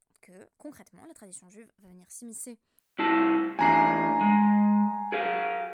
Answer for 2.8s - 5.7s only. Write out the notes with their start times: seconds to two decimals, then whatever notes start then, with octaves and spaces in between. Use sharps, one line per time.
2.99 C2 E4 A5
3.59 A2 E3 D4 G#5 A#5 C7
4.21 G#3
5.12 G#4 A#4 F5